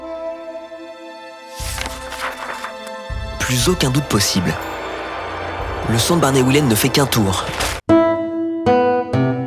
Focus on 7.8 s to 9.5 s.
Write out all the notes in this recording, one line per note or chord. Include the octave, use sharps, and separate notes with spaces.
E4
B3
C3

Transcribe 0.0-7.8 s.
Plus aucun doute possible. Le sang de Barney Whelan ne fait qu'un tour.